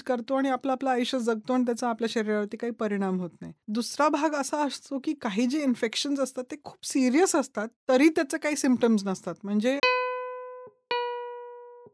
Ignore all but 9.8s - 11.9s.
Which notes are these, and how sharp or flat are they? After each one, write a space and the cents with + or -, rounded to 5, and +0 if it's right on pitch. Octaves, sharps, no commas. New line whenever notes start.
B4 +30
B4 -35